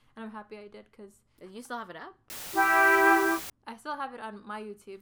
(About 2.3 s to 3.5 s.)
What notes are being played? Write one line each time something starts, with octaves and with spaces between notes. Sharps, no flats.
E4 G4